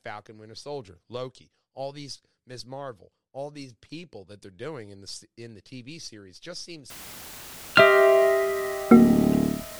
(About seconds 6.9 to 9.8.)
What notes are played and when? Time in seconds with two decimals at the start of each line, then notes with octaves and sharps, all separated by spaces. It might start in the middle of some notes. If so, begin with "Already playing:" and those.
7.77 G4 D#5 E5 C6 F6
8.91 D1 A#3 F#4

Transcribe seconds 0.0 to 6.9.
Falcon Winter Soldier, Loki, all these Ms. Marvel, all these people that they're doing in the in the TV series just seems